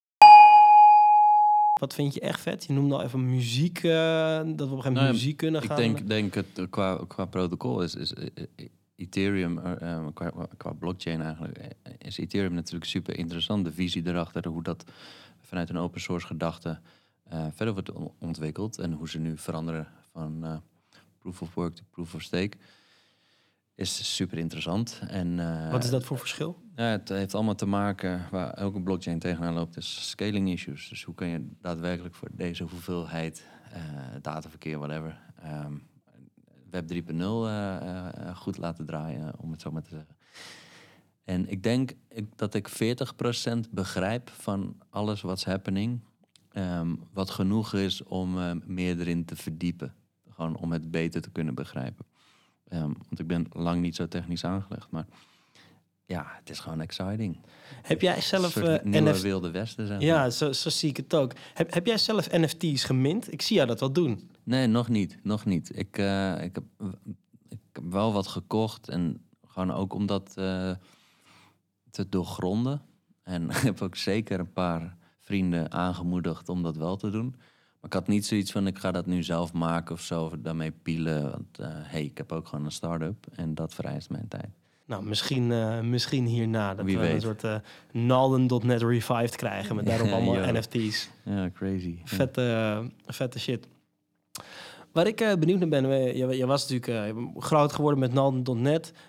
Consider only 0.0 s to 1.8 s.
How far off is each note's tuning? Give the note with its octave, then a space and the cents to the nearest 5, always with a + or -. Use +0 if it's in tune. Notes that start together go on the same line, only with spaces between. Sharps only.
G#5 +15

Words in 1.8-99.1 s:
Wat vind je echt vet? Je noemde al even muziek, eh, dat we op een gegeven moment Nou, muziek kunnen Ik gaan. denk, denk het eh, qua, qua protocol is, is Ethereum, qua, qua blockchain eigenlijk, is Ethereum natuurlijk super interessant. De visie erachter, hoe dat vanuit een open source gedachte verder wordt on- ontwikkeld. En hoe ze nu veranderen van eh, proof of work to proof of stake. Is super interessant. En, eh, Wat is dat voor verschil? ja, het heeft allemaal te maken waar elke blockchain tegenaan loopt, is scaling issues. Dus hoe kan je daadwerkelijk voor deze hoeveelheid eh, dataverkeer, whatever, ehm, Web 3.0 eh, eh, goed laten draaien, om het zo maar te zeggen. En ik denk dat ik 40% begrijp van alles wat's happening, ehm, wat genoeg is om meer erin te verdiepen. Gewoon om het beter te kunnen begrijpen. Ehm, want ik ben lang niet zo technisch aangelegd, maar ja, het is gewoon exciting. Heb jij zelf eh, nieuwe NFT wilde westen, zeg maar. Ja, zo, zo zie ik het ook. Heb, heb jij zelf NFT's gemint? Ik zie jou dat wel doen. Nee, nog niet. Nog niet. Ik, eh, ik, heb, ik heb wel wat gekocht. En gewoon ook om dat eh, te doorgronden. En ik heb ook zeker een paar vrienden aangemoedigd om dat wel te doen. Maar ik had niet zoiets van, ik ga dat nu zelf maken of zo. Of daarmee pielen. Want eh, hey, ik heb ook gewoon een start-up. En dat vereist mijn tijd. Nou, misschien, eh, misschien hierna. Dat Wie we een weet. soort eh Nalden.net revived krijgen. Met daarop allemaal yo. NFT's. Ja, crazy. Vette, vette shit. Waar ik benieuwd naar ben, je, je was natuurlijk groot geworden met Nalden.net.